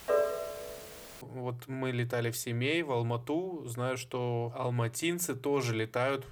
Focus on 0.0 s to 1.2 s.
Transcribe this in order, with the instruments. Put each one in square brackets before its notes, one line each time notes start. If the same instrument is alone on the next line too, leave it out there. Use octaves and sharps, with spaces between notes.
[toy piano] F#4 A4 B4 C#5 D5 E5